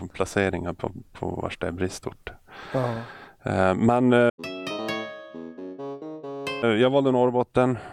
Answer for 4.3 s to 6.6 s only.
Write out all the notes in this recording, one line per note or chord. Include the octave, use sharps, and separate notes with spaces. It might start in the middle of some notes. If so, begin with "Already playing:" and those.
E2
F#2 E5
G#2 D#5
A2
C#5
E2
F#2
C#3
D#3
C#3
C5